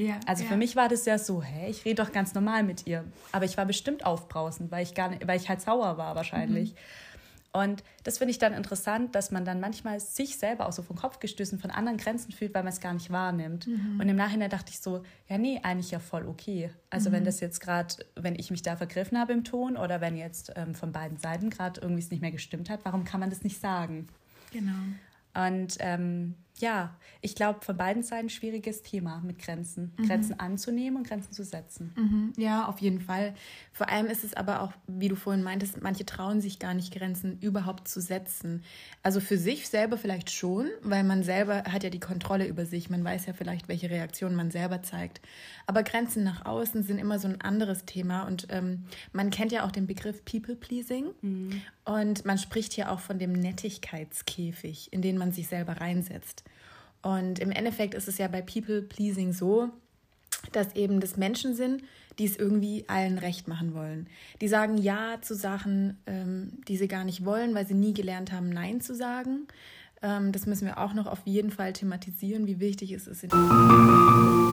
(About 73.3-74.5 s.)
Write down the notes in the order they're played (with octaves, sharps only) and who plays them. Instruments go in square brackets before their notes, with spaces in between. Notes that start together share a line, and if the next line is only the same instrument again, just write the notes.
[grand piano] F3 E6
A#2 D#6
A#2 D6
F3 D#6
A#2 D6
F3